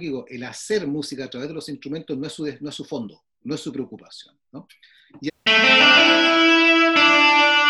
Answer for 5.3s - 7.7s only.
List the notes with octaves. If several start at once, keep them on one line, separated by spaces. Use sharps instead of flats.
A3
C4
D4
E4
D4